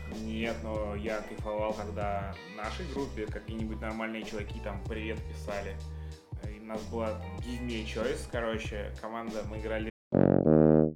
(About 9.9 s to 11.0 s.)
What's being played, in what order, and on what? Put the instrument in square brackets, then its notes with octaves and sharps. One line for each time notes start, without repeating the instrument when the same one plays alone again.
[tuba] F#1
D#2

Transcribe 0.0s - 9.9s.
Нет, но я кайфовал, когда в нашей группе какие-нибудь нормальные чуваки там привет писали. И у нас была Give Me a Choice, короче, команда, мы играли